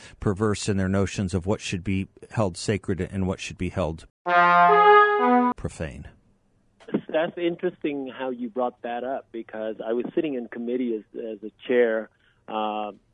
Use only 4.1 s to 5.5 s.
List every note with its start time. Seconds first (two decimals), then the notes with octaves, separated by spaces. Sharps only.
4.26 F3
4.67 G#4
5.19 B3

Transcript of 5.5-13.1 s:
profane that's interesting how you brought that up because I was sitting in committee as, as a chair uh,